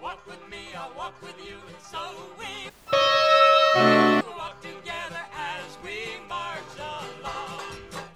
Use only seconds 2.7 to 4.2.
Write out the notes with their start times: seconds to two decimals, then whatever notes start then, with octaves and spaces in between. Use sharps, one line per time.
2.93 C#5 D#5 E6
3.75 C3 A3 D4 F#4